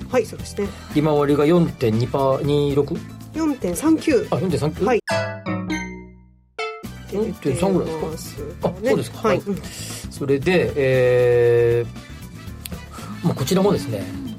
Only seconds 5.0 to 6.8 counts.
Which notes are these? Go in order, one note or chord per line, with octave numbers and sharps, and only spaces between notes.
G#2 G3 E5 A5 F#6 G#6
G#2 F#3
B1 D#4 C7
A4 F5